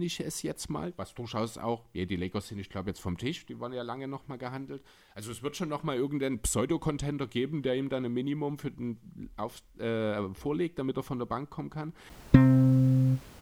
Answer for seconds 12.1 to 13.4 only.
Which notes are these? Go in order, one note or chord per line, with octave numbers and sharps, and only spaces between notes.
C3 C4